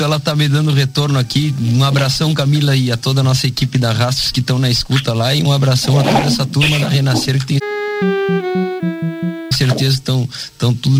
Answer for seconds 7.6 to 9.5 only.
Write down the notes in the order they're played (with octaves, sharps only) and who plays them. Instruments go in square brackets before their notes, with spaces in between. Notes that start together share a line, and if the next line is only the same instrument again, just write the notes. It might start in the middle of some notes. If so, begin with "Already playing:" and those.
Already playing: [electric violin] G#4
[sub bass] F#3 [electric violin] G4
[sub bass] F3
[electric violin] F#4
[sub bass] F#3
[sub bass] F3 [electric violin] E4
[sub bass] E3
F3